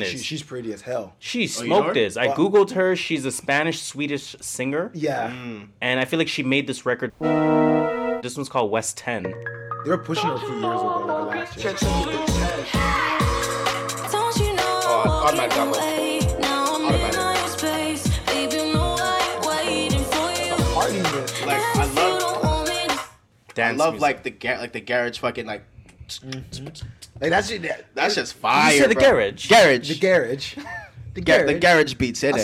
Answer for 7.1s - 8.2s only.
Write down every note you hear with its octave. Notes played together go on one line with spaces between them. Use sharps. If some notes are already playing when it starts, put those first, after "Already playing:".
D#3 B3 A#4 E5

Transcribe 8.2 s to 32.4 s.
This one's called West 10. they They were pushing her a few years ago, like last year. Don't you know? Oh, automatic Keep download. I love music. like the gar- like the garage fucking like. Like that's just that, That's just fire. say the bro. garage? Garage. the garage. The garage. the garage beats in I'll it.